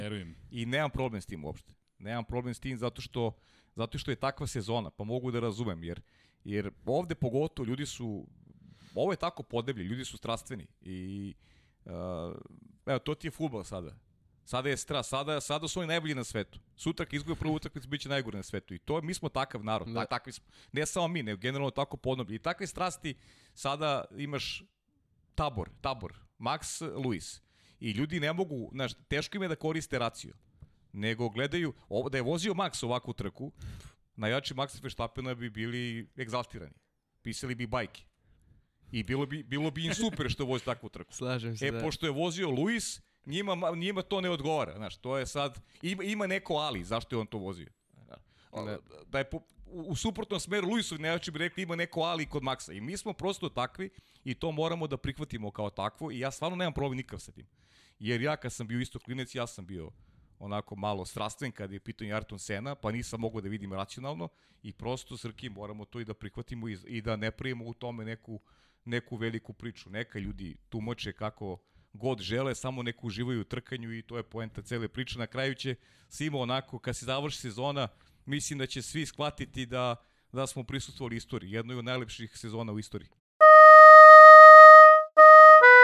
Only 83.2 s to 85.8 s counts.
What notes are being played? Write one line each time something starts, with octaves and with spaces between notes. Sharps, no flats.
D#5
D#5
B4